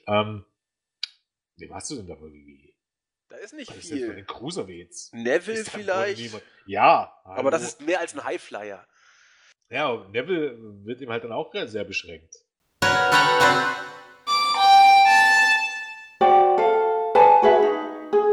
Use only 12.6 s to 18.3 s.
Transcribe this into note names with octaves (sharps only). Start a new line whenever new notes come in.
F#4 A#4 B4 C#5
A4 B4 C#5 F#5 G5 A#5
C4 F#4 B4 C5 D5
D6
G5
A5
F#4 C5 D5 G5
A4 F5
B4 D5 G#5 A5
F#4 G#4 B4 E5
D#4
G#4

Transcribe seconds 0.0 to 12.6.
Ähm, wem hast du denn da bei WWE? Da ist nicht Was viel. Ist bei den Cruiserweights? Neville vielleicht. Ja. Hallo. Aber das ist mehr als ein Highflyer. Ja, und Neville wird ihm halt dann auch sehr beschränkt.